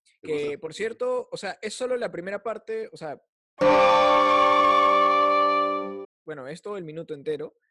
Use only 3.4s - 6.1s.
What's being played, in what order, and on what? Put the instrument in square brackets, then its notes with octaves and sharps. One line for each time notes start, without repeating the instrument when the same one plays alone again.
[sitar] G2 [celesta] C5 [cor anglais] D5 [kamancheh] C#6